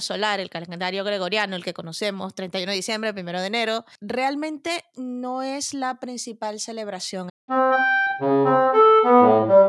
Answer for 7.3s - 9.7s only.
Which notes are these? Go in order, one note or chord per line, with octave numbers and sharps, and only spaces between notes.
C4
G5
C#3
C4
A4
B3
A2
G3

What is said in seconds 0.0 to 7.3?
solar, el calendario gregoriano, el que conocemos, 31 de diciembre, 1 de enero, realmente no es la principal celebración.